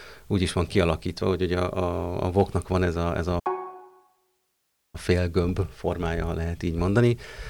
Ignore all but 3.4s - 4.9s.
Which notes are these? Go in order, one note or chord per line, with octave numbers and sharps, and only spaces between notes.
F#4 F#5 G#5 A#5 C#6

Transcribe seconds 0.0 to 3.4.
úgy is van kialakítva, hogy ugye a, a, a voknak van ez a, ez a